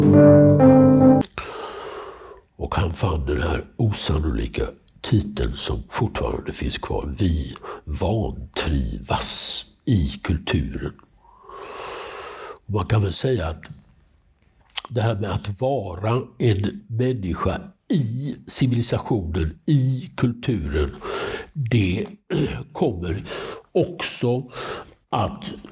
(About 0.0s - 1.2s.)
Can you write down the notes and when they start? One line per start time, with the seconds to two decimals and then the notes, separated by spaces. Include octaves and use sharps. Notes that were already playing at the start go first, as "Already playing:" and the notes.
Already playing: G#1 G2 D3
0.13 D4
0.60 C4
1.01 C4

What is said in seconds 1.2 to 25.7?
Och han fann den här osannolika titeln som fortfarande finns kvar. Vi vantrivas i kulturen. Man kan väl säga att det här med att vara en människa i civilisationen, i kulturen, det kommer också att